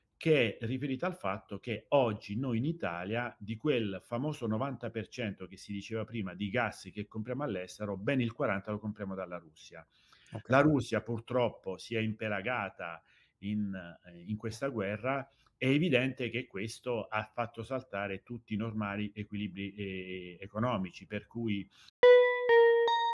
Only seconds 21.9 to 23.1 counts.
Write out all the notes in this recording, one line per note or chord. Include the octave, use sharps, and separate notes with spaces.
B4
A#4
A#5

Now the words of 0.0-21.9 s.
che è riferita al fatto che oggi noi in Italia di quel famoso 90% che si diceva prima di gas che compriamo all'estero, ben il 40% lo compriamo dalla Russia. Okay. La Russia purtroppo si è impelagata in, eh, in questa guerra, è evidente che questo ha fatto saltare tutti i normali equilibri eh, economici, per cui